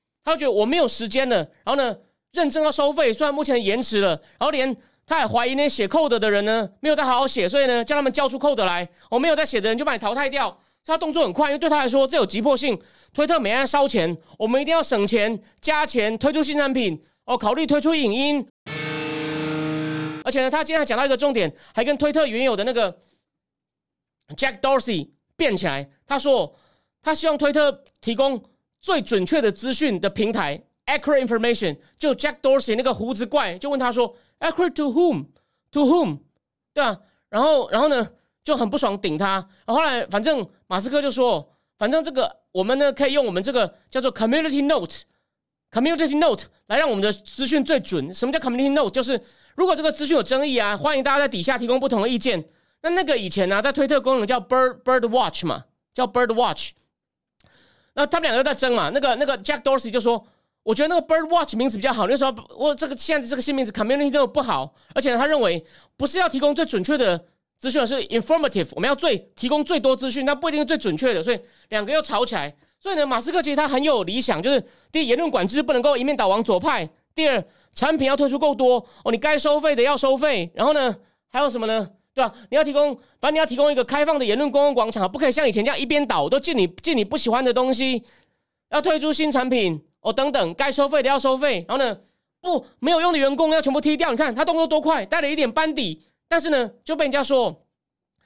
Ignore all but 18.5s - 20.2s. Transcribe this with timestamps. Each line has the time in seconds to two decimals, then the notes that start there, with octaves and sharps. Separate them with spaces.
18.68 D#3 A4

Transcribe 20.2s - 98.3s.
而且呢，他今天还讲到一个重点，还跟推特原有的那个 Jack Dorsey 变起来。他说他希望推特提供 最准确的资讯的平台，accurate information。就 Jack Dorsey 那个胡子怪就问他说，accurate to whom？to whom？对啊，然后然后呢就很不爽顶他。然后后来反正马斯克就说，反正这个。我们呢可以用我们这个叫做 community note，community note 来让我们的资讯最准。什么叫 community note？就是如果这个资讯有争议啊，欢迎大家在底下提供不同的意见。那那个以前呢，在推特功能叫 bird bird watch 嘛，叫 bird watch。那他们两个在争嘛，那个那个 Jack Dorsey 就说，我觉得那个 bird watch 名字比较好。那时候我这个现在这个新名字 community note 不好，而且，他认为 不是要提供最准确的。资讯是 informative，我们要最提供最多资讯，但不一定是最准确的，所以 两个又吵起来。所以呢，马斯克其实他很有理想，就是第一，言论管制不能够一面倒往左派；第二，产品要推出够多哦，你该收费的要收费。然后呢，还有什么呢？对吧？你要提供，反正你要提供一个开放的言论公共广场，不可以像以前这样一边倒都进你进你不喜欢的东西。要推出新产品哦，等等，该收费的要收费。然后呢，不没有用的员工要全部踢掉。你看他动作多快，带了一点班底。但是呢，就被人家说，